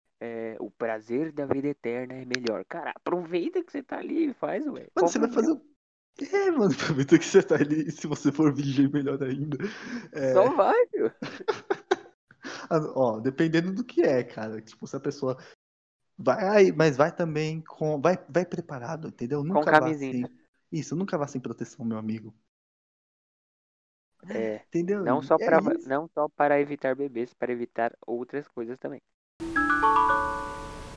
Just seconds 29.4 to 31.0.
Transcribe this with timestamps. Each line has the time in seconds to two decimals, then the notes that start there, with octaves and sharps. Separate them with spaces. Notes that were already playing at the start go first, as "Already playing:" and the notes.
Already playing: E4
29.56 D4 E6 G#6
29.70 D6 F#6
29.82 A4 A5 C#6
29.96 B5 D6
30.09 C#5 D6 F#6